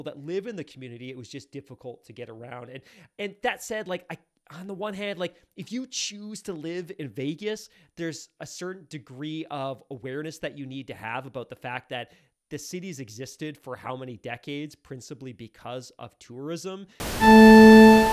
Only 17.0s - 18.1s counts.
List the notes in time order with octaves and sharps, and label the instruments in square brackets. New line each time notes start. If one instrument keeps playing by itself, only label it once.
[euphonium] A3 [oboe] A5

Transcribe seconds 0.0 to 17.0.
that live in the community, it was just difficult to get around. And and that said, like I on the one hand, like if you choose to live in Vegas, there's a certain degree of awareness that you need to have about the fact that the city's existed for how many decades, principally because of tourism,